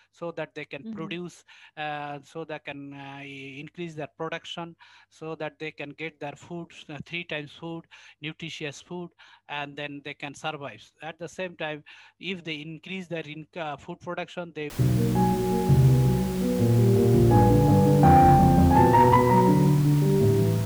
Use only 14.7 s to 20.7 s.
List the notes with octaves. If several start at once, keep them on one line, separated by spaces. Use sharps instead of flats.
B1
A#3
F#3 G#5
F#3
A#3
C2
B3
F#3
F#3
B3
A#2
G3
A#2
A#1
G2 G#5
D3
G2
D3
F2 G5
F#1
F2
F2
G#5
B2 A5
B2 A#5
A#5
B2 B5
F#3 A#5
D3
D3
D3
G3
A2
E3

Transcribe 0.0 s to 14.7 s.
so that they can mm-hmm. produce so they can increase their production so that they can get their food three times food nutritious food and then they can survive at the same time, if they increase their uh, food production, they